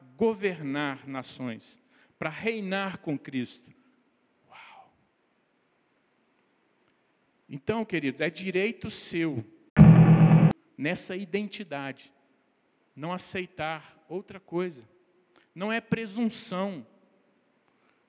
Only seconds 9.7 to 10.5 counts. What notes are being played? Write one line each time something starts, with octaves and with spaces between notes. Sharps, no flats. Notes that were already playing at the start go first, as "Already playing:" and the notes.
B2 D#3 E3 G#3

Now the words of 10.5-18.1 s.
nessa identidade, não aceitar outra coisa. Não é presunção.